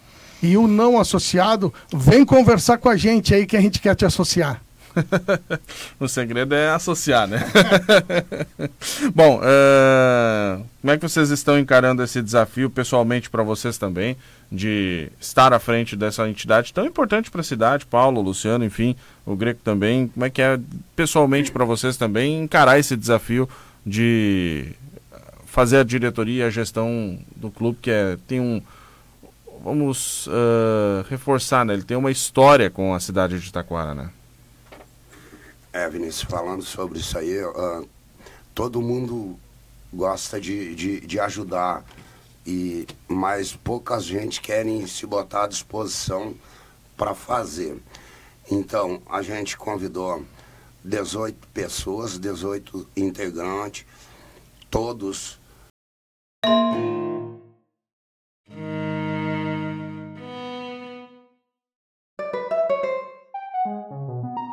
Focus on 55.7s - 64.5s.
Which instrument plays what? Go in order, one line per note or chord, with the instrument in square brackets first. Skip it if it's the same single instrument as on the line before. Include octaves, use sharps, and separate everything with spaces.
[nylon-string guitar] A#3 G#4 [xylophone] E5 C6
[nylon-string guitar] A2 D#3 F4
[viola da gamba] G#2 D#3
B3
[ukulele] D5
B4
E5
C#5
C5
[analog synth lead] G5
F#5
G#3
C#3
B2
B3
A#5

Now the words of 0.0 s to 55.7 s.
E o não associado vem conversar com a gente aí que a gente quer te associar. o segredo é associar, né? Bom, uh, como é que vocês estão encarando esse desafio pessoalmente para vocês também, de estar à frente dessa entidade tão importante para a cidade? Paulo, Luciano, enfim, o Greco também. Como é que é pessoalmente para vocês também encarar esse desafio de fazer a diretoria e a gestão do clube, que é, tem um. Vamos uh, reforçar, né? Ele tem uma história com a cidade de Itaquara, né? É, Vinícius, falando sobre isso aí, uh, todo mundo gosta de, de, de, ajudar, e mas poucas gente querem se botar à disposição para fazer. Então, a gente convidou 18 pessoas, 18 integrantes, todos